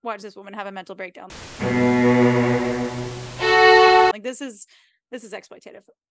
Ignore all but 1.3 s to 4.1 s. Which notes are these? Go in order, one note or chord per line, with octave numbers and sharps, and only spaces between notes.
B2
F#4 A4